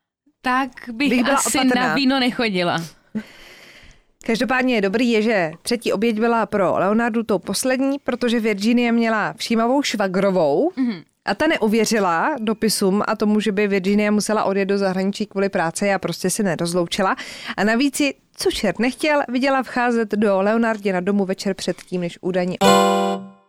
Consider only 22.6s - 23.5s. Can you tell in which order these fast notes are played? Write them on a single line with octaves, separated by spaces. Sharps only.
G3 B4 F4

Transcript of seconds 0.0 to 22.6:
Tak bych, Bych byla asi opatrná. na víno nechodila. Každopádně je dobrý, je, že třetí oběť byla pro Leonardu tou poslední, protože Virginie měla všímavou švagrovou mm-hmm. a ta neuvěřila dopisům a tomu, že by Virginie musela odjet do zahraničí kvůli práci a prostě se nerozloučila. A navíc si, co čert nechtěl, viděla vcházet do Leonardina domu večer předtím, než údajně